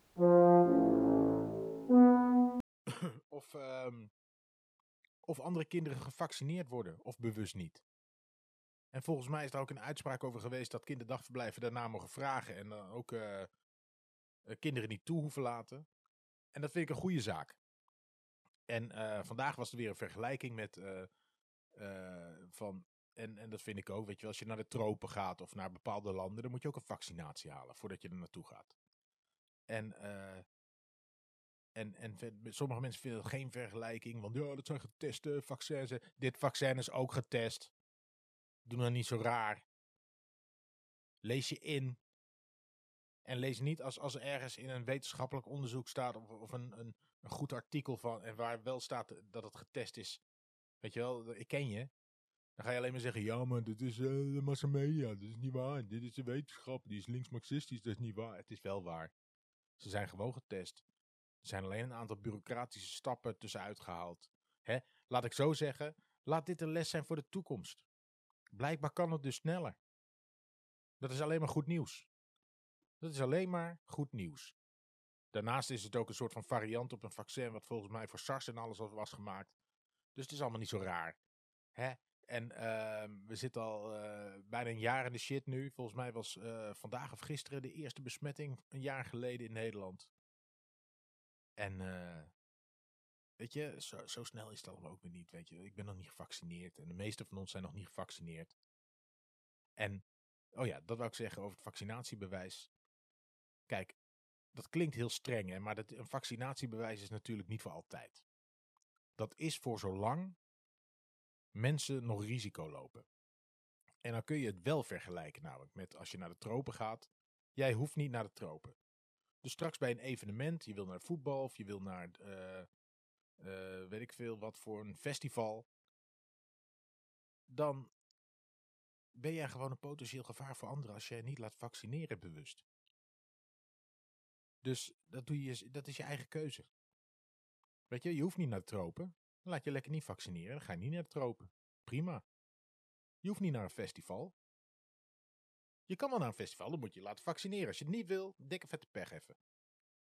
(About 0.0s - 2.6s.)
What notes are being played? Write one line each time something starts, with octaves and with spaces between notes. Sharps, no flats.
F3
A1
B3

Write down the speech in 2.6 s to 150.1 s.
of, um, of andere kinderen gevaccineerd worden, of bewust niet. En volgens mij is er ook een uitspraak over geweest dat kinderdagverblijven daarna mogen vragen en dan ook uh, kinderen niet toe hoeven laten. En dat vind ik een goede zaak. En vandaag was er weer een vergelijking met van. En, en dat vind ik ook, weet je als je naar de tropen gaat of naar bepaalde landen, dan moet je ook een vaccinatie halen voordat je er naartoe gaat. En, en, en sommige mensen vinden geen vergelijking, want ja, dat zijn geteste vaccins. Dit vaccin is ook getest. Doe nou niet zo raar. Lees je in. En lees niet als, als er ergens in een wetenschappelijk onderzoek staat of, of een, een, een goed artikel van en waar wel staat dat het getest is. Weet je wel, ik ken je. Dan ga je alleen maar zeggen, ja maar dit is uh, de massamedia, dit is niet waar. Dit is de wetenschap, die is links-marxistisch, dat is niet waar. Het is wel waar. Ze zijn gewoon getest. Er zijn alleen een aantal bureaucratische stappen tussenuit gehaald. Hè? Laat ik zo zeggen, laat dit een les zijn voor de toekomst. Blijkbaar kan het dus sneller. Dat is alleen maar goed nieuws. Dat is alleen maar goed nieuws. Daarnaast is het ook een soort van variant op een vaccin, wat volgens mij voor SARS en alles was gemaakt. Dus het is allemaal niet zo raar. Hè? En uh, we zitten al uh, bijna een jaar in de shit nu. Volgens mij was uh, vandaag of gisteren de eerste besmetting een jaar geleden in Nederland. En uh, weet je, zo, zo, snel is het allemaal ook weer niet. Weet je, ik ben nog niet gevaccineerd en de meeste van ons zijn nog niet gevaccineerd. En, oh ja, dat wou ik zeggen over het vaccinatiebewijs. Kijk, dat klinkt heel streng, hè, maar dat, een vaccinatiebewijs is natuurlijk niet voor altijd. Dat is voor zolang mensen nog risico lopen. En dan kun je het wel vergelijken namelijk met als je naar de tropen gaat. Jij hoeft niet naar de tropen. Dus straks bij een evenement, je wil naar voetbal of je wil naar, uh, uh, weet ik veel, wat voor een festival. Dan ben jij gewoon een potentieel gevaar voor anderen als je niet laat vaccineren bewust. Dus dat, doe je, dat is je eigen keuze. Weet je, je hoeft niet naar de tropen. Laat je lekker niet vaccineren. Dan ga je niet naar de tropen. Prima. Je hoeft niet naar een festival. Je kan wel naar een festival, dan moet je je laten vaccineren. Als je het niet wil, dikke vette pech even.